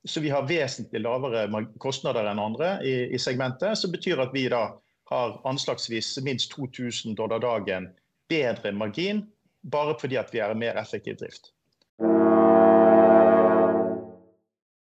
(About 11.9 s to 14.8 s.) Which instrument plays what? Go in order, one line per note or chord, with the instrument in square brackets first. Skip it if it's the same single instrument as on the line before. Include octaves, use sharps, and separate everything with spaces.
[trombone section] F#2 A2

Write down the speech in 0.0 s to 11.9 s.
Så vi har vesentlig lavere kostnader enn andre i, i segmentet. Som betyr at vi da har anslagsvis minst 2000 dollar dagen bedre margin, bare fordi at vi er mer effektiv drift.